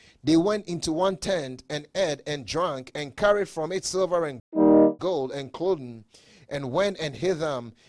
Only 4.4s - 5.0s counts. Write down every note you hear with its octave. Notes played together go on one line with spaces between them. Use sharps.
D#3 G3 A#3 D#4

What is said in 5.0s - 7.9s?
gold and clothing and went and hid them.